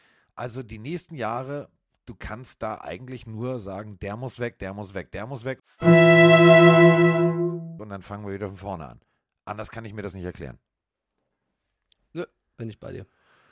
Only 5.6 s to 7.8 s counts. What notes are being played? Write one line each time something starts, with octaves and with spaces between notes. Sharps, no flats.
E3 F4 E5